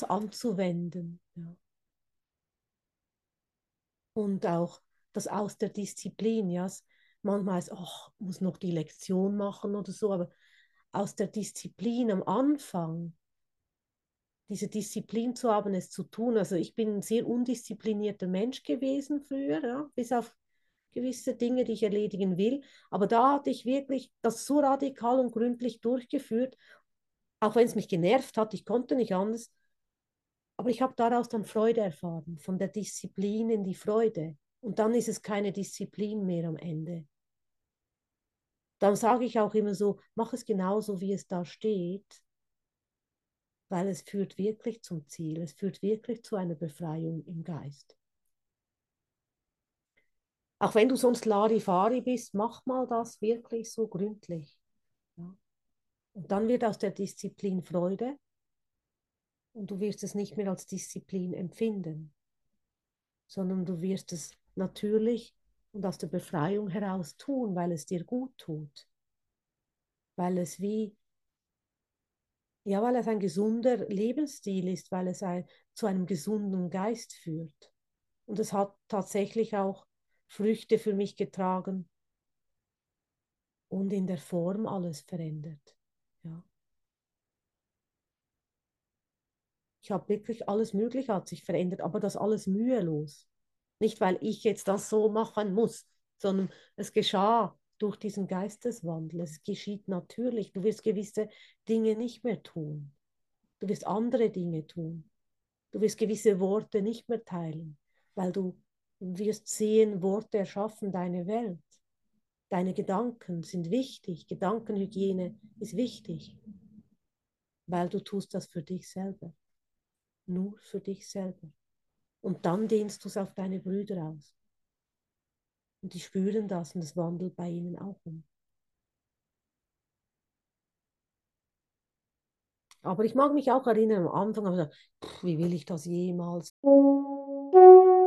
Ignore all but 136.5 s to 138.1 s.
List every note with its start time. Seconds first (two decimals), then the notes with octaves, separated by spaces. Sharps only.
136.65 C#4
137.54 F#4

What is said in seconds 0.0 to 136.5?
anzuwenden. Ja. Und auch das aus der Disziplin, ja. Manchmal ist, ach, muss noch die Lektion machen oder so, aber aus der Disziplin am Anfang, diese Disziplin zu haben, es zu tun. Also ich bin ein sehr undisziplinierter Mensch gewesen früher, ja, bis auf gewisse Dinge, die ich erledigen will. Aber da hatte ich wirklich das so radikal und gründlich durchgeführt, auch wenn es mich genervt hat, ich konnte nicht anders. Aber ich habe daraus dann Freude erfahren, von der Disziplin in die Freude. Und dann ist es keine Disziplin mehr am Ende. Dann sage ich auch immer so, mach es genauso, wie es da steht, weil es führt wirklich zum Ziel, es führt wirklich zu einer Befreiung im Geist. Auch wenn du sonst Larifari bist, mach mal das wirklich so gründlich. Ja. Und dann wird aus der Disziplin Freude und du wirst es nicht mehr als Disziplin empfinden, sondern du wirst es natürlich und aus der Befreiung heraus tun, weil es dir gut tut. Weil es wie, ja, weil es ein gesunder Lebensstil ist, weil es ein, zu einem gesunden Geist führt. Und es hat tatsächlich auch Früchte für mich getragen und in der Form alles verändert. Ja. Ich habe wirklich alles Mögliche hat sich verändert, aber das alles mühelos. Nicht, weil ich jetzt das so machen muss, sondern es geschah durch diesen Geisteswandel. Es geschieht natürlich. Du wirst gewisse Dinge nicht mehr tun. Du wirst andere Dinge tun. Du wirst gewisse Worte nicht mehr teilen, weil du wirst sehen, Worte erschaffen deine Welt. Deine Gedanken sind wichtig. Gedankenhygiene ist wichtig, weil du tust das für dich selber. Nur für dich selber. Und dann dehnst du es auf deine Brüder aus. Und die spüren das und es wandelt bei ihnen auch um. Aber ich mag mich auch erinnern, am Anfang habe ich gesagt, wie will ich das jemals